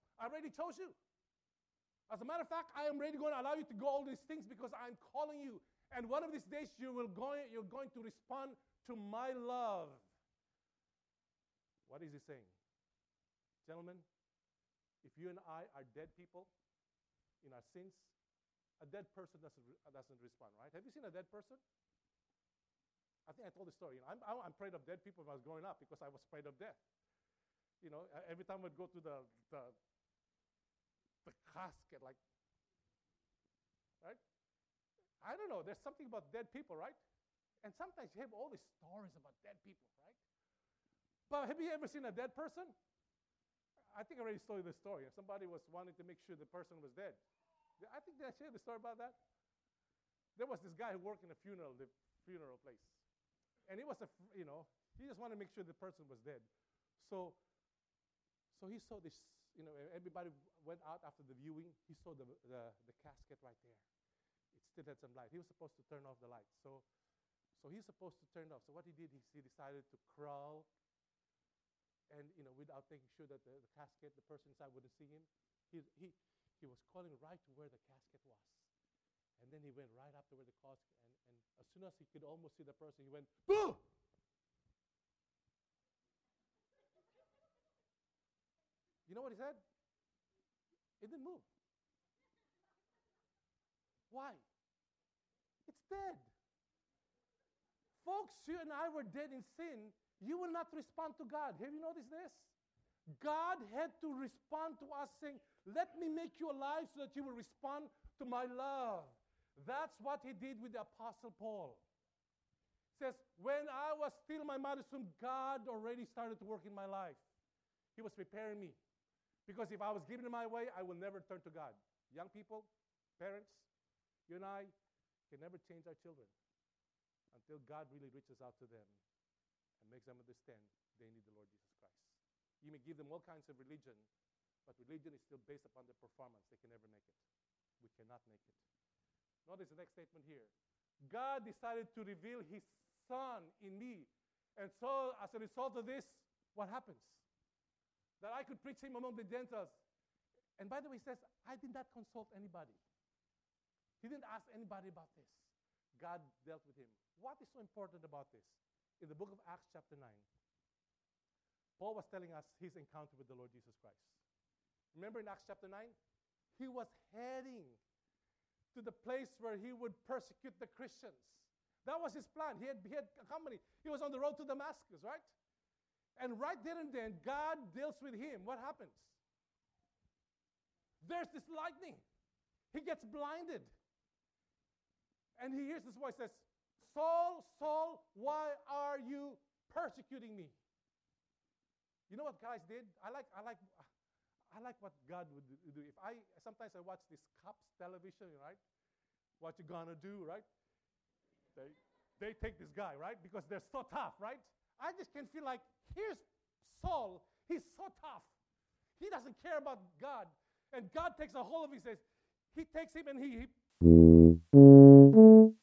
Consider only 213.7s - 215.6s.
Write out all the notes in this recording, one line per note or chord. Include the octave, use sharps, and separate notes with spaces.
E2
C#3
A3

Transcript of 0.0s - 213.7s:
I already chose you. As a matter of fact, I am ready going to allow you to go all these things because I'm calling you. And one of these days you will go, you're going to respond to my love. What is he saying? Gentlemen, if you and I are dead people in our sins, a dead person doesn't, uh, doesn't respond, right? Have you seen a dead person? I think I told the story. You know, I'm, I'm afraid of dead people when I was growing up because I was afraid of death. You know, every time I'd go to the, the, the casket, like, right? I don't know. There's something about dead people, right? And sometimes you have all these stories about dead people, right? But have you ever seen a dead person? I think I already told you the story. Somebody was wanting to make sure the person was dead. I think did I share the story about that? There was this guy who worked in a funeral, the funeral place. And he was a, you know, he just wanted to make sure the person was dead. So, so he saw this, you know, everybody went out after the viewing. He saw the, the, the casket right there. It still had some light. He was supposed to turn off the light. So, so he's supposed to turn it off. So what he did, he, he decided to crawl and you know, without making sure that the, the casket, the person inside wouldn't see him, he, he, he was calling right to where the casket was. And then he went right up to where the casket, and, and as soon as he could almost see the person, he went, Boo! You You know what he said? It didn't move. Why? It's dead. Folks, you and I were dead in sin. You will not respond to God. Have you noticed this? God had to respond to us saying, Let me make you alive so that you will respond to my love. That's what he did with the Apostle Paul. He says, When I was still my mother's womb, God already started to work in my life. He was preparing me. Because if I was giving my way, I will never turn to God. Young people, parents, you and I can never change our children until God really reaches out to them and makes them understand they need the Lord Jesus Christ. You may give them all kinds of religion, but religion is still based upon their performance. They can never make it. We cannot make it. Notice the next statement here. God decided to reveal his son in me. And so, as a result of this, what happens? That I could preach him among the Gentiles. And by the way, he says, I did not consult anybody. He didn't ask anybody about this. God dealt with him. What is so important about this? In the book of Acts, chapter 9, Paul was telling us his encounter with the Lord Jesus Christ. Remember in Acts chapter 9? He was heading to the place where he would persecute the Christians. That was his plan. He had, he had a company. He was on the road to Damascus, right? And right there and then, God deals with him. What happens? There's this lightning. He gets blinded. And he hears this voice says, Saul, Saul, why are you persecuting me? You know what guys did? I like, I like, I like what God would do. If I sometimes I watch this cops television, right? What you gonna do, right? They they take this guy, right? Because they're so tough, right? I just can feel like here's Saul. He's so tough. He doesn't care about God. And God takes a hold of him. He says, He takes him and he, he,